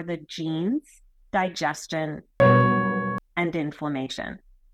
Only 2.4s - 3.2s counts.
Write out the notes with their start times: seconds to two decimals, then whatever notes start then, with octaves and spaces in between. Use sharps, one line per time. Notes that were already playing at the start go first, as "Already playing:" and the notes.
Already playing: B2 F#3 B3 C#5